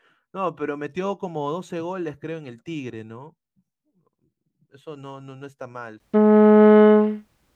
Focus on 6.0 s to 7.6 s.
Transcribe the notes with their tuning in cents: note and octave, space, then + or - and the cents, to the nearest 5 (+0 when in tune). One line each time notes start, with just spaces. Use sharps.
G#3 +40